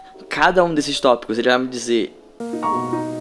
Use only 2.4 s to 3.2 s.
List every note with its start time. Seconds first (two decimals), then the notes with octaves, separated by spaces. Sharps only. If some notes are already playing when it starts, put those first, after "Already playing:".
Already playing: A#3
2.53 D#4
2.63 A#5 C#6
2.72 B2
2.93 D#4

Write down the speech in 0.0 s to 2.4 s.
cada um desses tópicos, ele vai me dizer